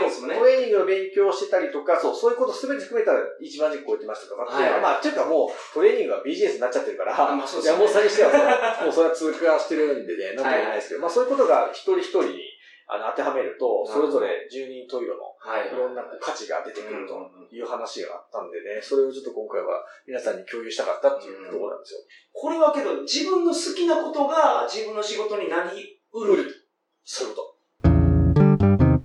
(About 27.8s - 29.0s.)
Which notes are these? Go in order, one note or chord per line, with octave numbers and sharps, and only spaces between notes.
A#1 E2 C#3
D3 G3
G2 G3
E2 C3 D#3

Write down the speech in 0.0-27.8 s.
ですよねト。レーニングの勉強してたりとか、そう、そういうことすべて含めたら1万時間超えてましたとかっていうのは、はいまあ、というかもう、トレーニングがビジネスになっちゃってるから、まあそうですよね山本さんにしては、もうそれは通過してるんでね、なんとも言えないですけど、まあそういうことが一人一人に あの当てはめると、それぞれ十人十色のはい。いろんな価値が出てくるという話があったんでね、それをちょっと今回は皆さんに共有したかったっていうところなんですよ。これはけど、自分の好きなことが自分の仕事になりうる。そういうこ